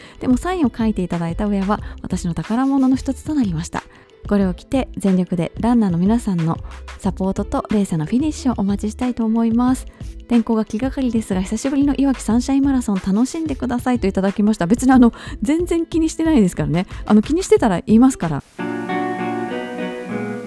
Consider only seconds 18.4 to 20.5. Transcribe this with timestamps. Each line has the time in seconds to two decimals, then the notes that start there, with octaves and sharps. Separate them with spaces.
18.59 A#2 F#3 D4
18.89 A#2 F#3 D4 F#4
19.19 A#2 F#3 D4 F#4
19.49 F#3 B3 D#4
19.78 F#3 B3 D#4
20.09 A#2 G#3 B3